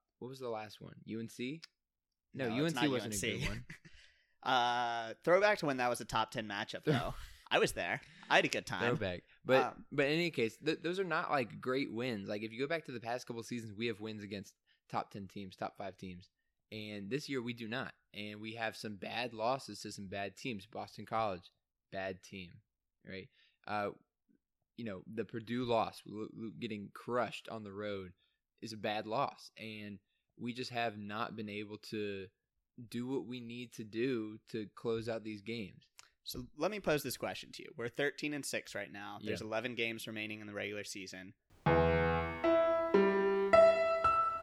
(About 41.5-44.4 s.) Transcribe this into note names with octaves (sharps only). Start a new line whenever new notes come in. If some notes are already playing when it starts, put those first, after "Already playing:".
E2
E4
G3
E5
E6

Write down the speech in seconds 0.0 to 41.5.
what was the last one? UNC. No, No, UNC wasn't a UNC. good one. uh, throwback to when that was a top ten matchup though. I was there. I had a good time. Throwback. But Um, but in any case, th- those are not like great wins. Like if you go back to the past couple seasons, we have wins against top ten teams, top five teams, and this year we do not. And we have some bad losses to some bad teams. Boston College, bad team, right? Uh, you know the Purdue loss, lo- lo- getting crushed on the road, is a bad loss, and we just have not been able to do what we need to do to close out these games. So let me pose this question to you. We're 13 and 6 right now. There's Yeah. 11 games remaining in the regular season.